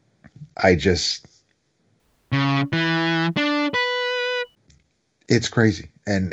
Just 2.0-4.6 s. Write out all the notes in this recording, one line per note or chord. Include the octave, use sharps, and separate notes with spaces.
C#3
E3
D4
B4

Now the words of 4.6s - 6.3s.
it's crazy, and